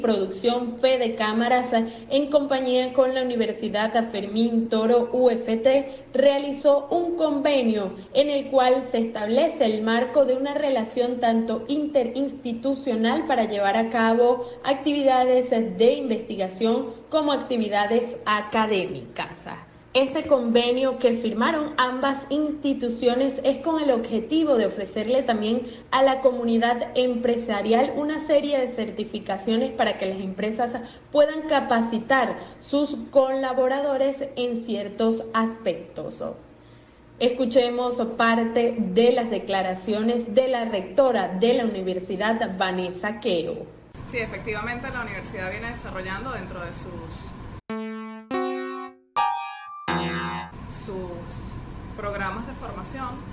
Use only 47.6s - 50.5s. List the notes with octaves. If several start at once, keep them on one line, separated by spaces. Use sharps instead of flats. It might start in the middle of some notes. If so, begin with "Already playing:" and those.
A3
C4 F#4
G5 G#5 A#5 D6
E2 F3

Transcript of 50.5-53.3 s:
sus programas de formación,